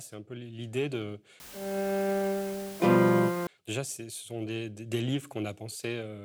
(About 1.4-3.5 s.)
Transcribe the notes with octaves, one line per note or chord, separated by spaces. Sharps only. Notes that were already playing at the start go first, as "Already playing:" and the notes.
G3
B2 F3 G3 F4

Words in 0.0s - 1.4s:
C'est un peu l'idée de.